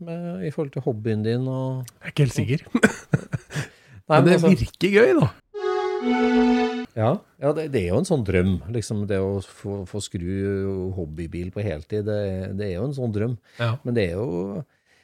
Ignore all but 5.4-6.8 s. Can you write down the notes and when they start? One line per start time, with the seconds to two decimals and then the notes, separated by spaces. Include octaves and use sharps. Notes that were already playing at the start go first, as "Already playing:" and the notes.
5.53 F#4 G#4
5.98 B3 A4 F#5